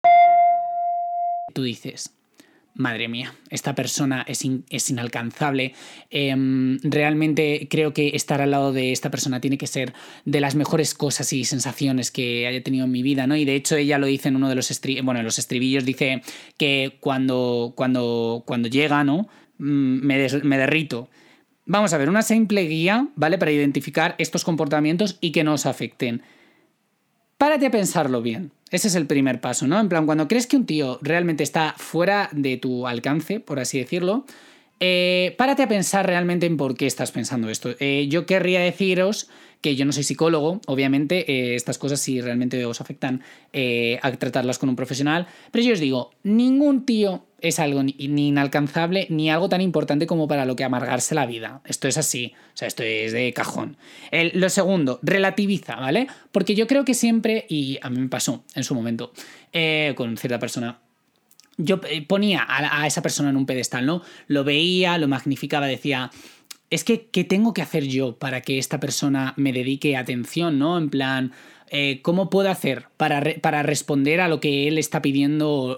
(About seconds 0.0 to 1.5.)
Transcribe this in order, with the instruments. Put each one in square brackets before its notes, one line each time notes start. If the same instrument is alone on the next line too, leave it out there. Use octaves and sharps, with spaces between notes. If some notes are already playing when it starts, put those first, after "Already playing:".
[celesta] F5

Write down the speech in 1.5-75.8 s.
tú dices, madre mía, esta persona es, es inalcanzable. Em, realmente creo que estar al lado de esta persona tiene que ser de las mejores cosas y sensaciones que haya tenido en mi vida, ¿no? Y de hecho ella lo dice en uno de los, bueno, los estribillos, dice que cuando, cuando, cuando llega, ¿no? Mm, me, me derrito. Vamos a ver, una simple guía, ¿vale? Para identificar estos comportamientos y que nos afecten. Párate a pensarlo bien. Ese es el primer paso, ¿no? En plan, cuando crees que un tío realmente está fuera de tu alcance, por así decirlo, eh, párate a pensar realmente en por qué estás pensando esto. Eh, yo querría deciros que yo no soy psicólogo, obviamente, eh, estas cosas si realmente os afectan a tratarlas con un profesional, pero yo os digo, ningún tío es algo ni, inalcanzable ni algo tan importante como para lo que amargarse la vida. Esto es así, o sea, esto es de cajón. lo segundo, relativiza, ¿vale? Porque yo creo que siempre, y a mí me pasó en su momento, con cierta persona, yo eh, ponía a, esa persona en un pedestal, ¿no? Lo veía, lo magnificaba, decía, es que, ¿qué tengo que hacer yo para que esta persona me dedique atención, ¿no? En plan, eh, ¿cómo puedo hacer para, para, responder a lo que él está pidiendo